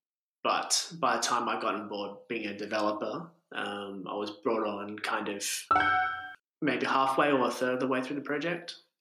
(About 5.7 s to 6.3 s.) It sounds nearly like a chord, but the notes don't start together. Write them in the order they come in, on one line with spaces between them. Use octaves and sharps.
E6 F#5 G6